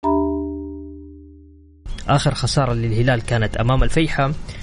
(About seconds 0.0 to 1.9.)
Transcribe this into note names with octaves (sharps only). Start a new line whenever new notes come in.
D#2 D4 G4 E5 A#5 B5